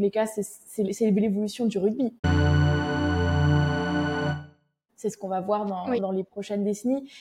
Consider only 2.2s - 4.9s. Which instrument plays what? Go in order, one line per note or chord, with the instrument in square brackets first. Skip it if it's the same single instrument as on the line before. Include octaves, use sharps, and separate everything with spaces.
[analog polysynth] F2 D3 F#6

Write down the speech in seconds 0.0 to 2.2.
les cas, c'est l'évolution du rugby.